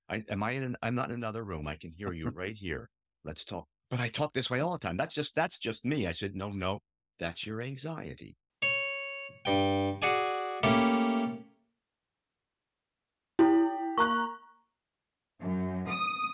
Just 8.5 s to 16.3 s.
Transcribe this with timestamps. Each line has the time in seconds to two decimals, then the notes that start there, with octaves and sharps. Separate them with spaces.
8.62 C#5
9.45 G2 G5
10.02 F#4 G#4 D5 G#5
10.63 A3 A#3 C#4 E4 G4
13.39 E4 G4
13.98 A#3 A#5 C#6 F#6
15.40 F#2
15.89 D#6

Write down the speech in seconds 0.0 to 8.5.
I, am I in? An, I'm not in another room. I can hear you right here. Let's talk. But I talk this way all the time. That's just that's just me. I said, no, no, that's your anxiety.